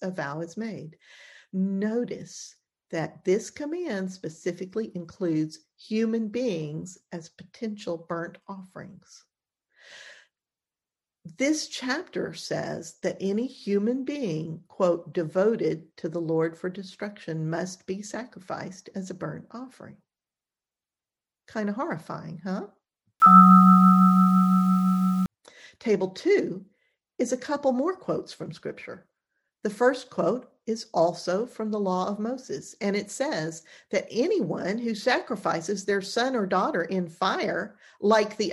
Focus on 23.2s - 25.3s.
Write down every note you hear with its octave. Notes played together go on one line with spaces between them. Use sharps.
F#3 D#6 E6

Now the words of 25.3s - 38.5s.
Table two is a couple more quotes from Scripture. The first quote is also from the law of Moses. And it says that anyone who sacrifices their son or daughter in fire, like the